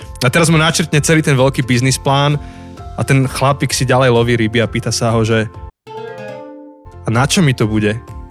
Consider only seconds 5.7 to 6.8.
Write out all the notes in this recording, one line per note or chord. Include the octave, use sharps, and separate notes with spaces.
A4
A#3
F3
G#3
D4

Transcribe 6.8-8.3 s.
a na čo mi to bude?